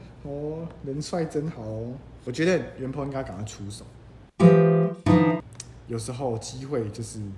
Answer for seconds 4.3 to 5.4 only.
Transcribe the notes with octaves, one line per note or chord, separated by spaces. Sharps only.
E3 F3 G#3 G4
D3 E3 F3 D#4 E4